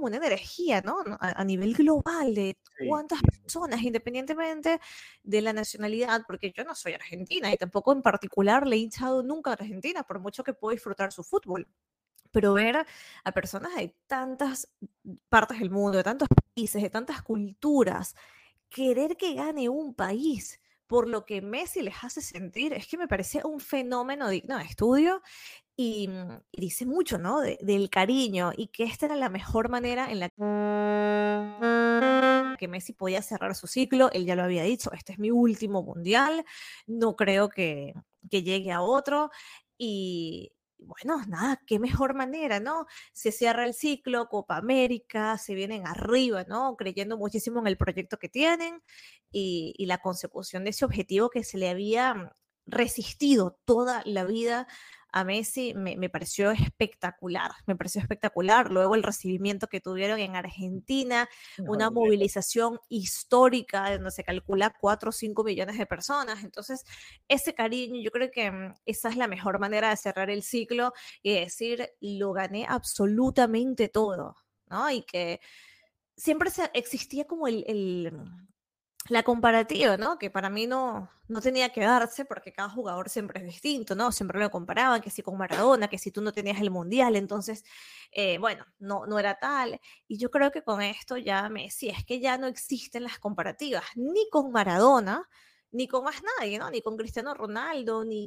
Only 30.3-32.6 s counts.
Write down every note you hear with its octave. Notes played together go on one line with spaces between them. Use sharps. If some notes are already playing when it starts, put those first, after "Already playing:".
G#3
A#3
C4
C4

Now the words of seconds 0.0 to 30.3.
una energía, ¿no? A, nivel global de cuántas personas, independientemente de la nacionalidad, porque yo no soy argentina y tampoco en particular le he hinchado nunca a Argentina, por mucho que puedo disfrutar su fútbol. Pero ver a personas de tantas partes del mundo, de tantos países, de tantas culturas, querer que gane un país por lo que Messi les hace sentir, es que me parece un fenómeno digno de estudio y, mm, dice mucho, ¿no? del cariño y que esta era la mejor manera en la